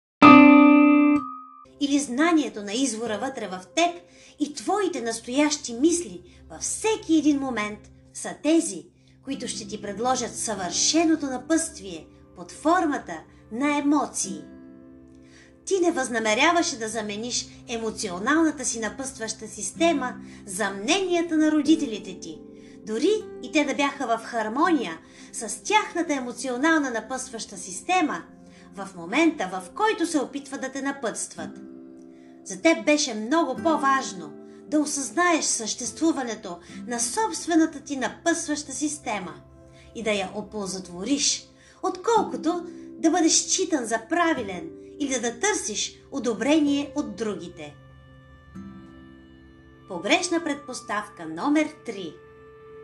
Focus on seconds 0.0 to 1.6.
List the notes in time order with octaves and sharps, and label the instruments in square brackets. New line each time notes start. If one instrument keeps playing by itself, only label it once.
[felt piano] C4 D6 D#6 [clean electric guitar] D4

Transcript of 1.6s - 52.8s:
или знанието на извора вътре в теб и твоите настоящи мисли във всеки един момент са тези– които ще ти предложат съвършеното напътствие под формата на емоции. Ти не възнамеряваше да замениш емоционалната си напъстваща система за мненията на родителите ти, дори и те да бяха в хармония с тяхната емоционална напъстваща система в момента, в който се опитват да те напътстват. За теб беше много по-важно да осъзнаеш съществуването на собствената ти напъсваща система и да я оползотвориш, отколкото да бъдеш считан за правилен или да търсиш одобрение от другите. Погрешна предпоставка номер 3